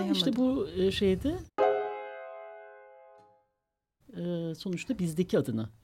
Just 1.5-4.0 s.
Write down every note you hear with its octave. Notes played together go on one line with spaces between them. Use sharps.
G#4 C5 E5 F#5